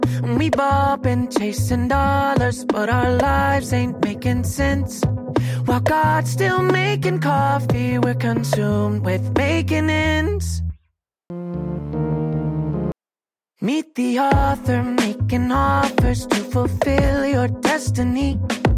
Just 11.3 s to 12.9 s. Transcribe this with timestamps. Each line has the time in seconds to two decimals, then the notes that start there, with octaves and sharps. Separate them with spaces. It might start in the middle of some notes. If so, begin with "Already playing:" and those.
Already playing: F3
11.54 D2
11.93 D#3 A#3
12.33 D2
12.73 F3 G#3